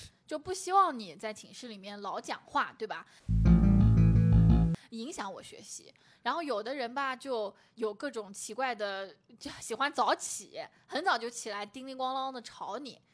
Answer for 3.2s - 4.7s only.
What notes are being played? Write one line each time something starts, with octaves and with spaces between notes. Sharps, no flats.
A1
A1 F3
A2 G3
A1
A2 E3
A2 E3
A1
A1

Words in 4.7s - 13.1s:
影响我学习。然后有的人吧，就有各种奇怪的，就喜欢早起，很早就起来，叮铃咣啷的吵你。